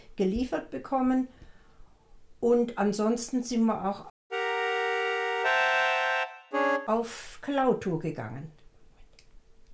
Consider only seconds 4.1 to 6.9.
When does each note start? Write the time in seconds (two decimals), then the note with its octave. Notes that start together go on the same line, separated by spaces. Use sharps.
4.32 G4 A#4 F#5 A#5
5.44 C5 E5 F#5 G5 A5 A#5
6.53 C#4 D4 G#4 C#5